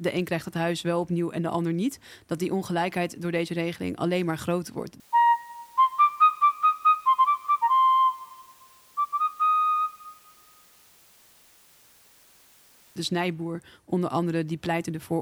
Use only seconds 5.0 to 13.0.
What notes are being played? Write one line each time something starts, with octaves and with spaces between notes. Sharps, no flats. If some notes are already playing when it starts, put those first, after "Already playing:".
A#5
C6
D6
D#6
D6
D#6
D#6
C6
C6
D6
D6
A#5
C6
D6
D6
D#6
D#6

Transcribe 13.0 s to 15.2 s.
Dus Nijboer onder andere die pleiten ervoor...